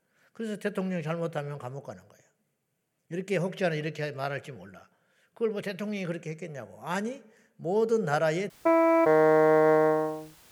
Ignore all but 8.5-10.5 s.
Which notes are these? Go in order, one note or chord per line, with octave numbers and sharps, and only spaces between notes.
E4
D#3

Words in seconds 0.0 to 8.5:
그래서 대통령 잘못하면 감옥 가는 거예요. 이렇게 혹자는 이렇게 말할지 몰라. 그걸 뭐 대통령이 그렇게 했겠냐고. 아니, 모든 나라의